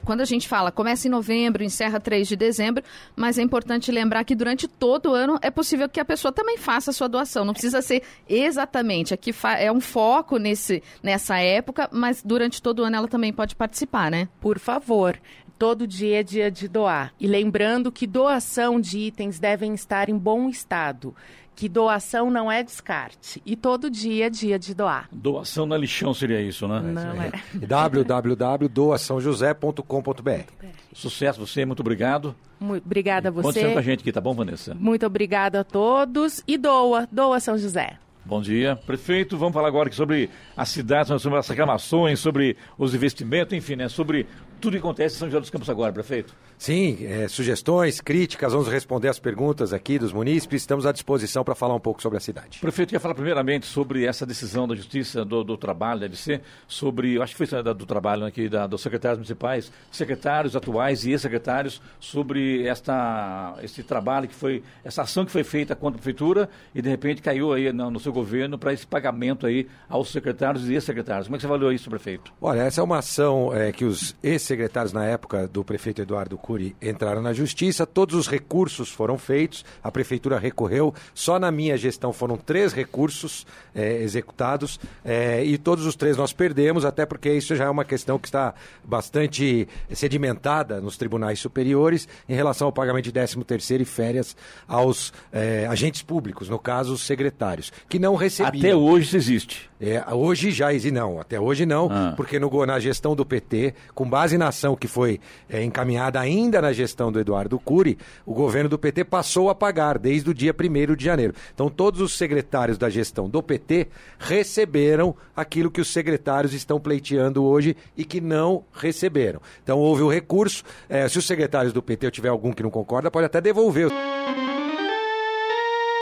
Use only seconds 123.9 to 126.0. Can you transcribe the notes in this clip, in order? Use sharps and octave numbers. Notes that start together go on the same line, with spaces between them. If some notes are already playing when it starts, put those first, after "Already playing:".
Already playing: C#4
C4
C4
C#4
D4
D#4
G4
A4
A#4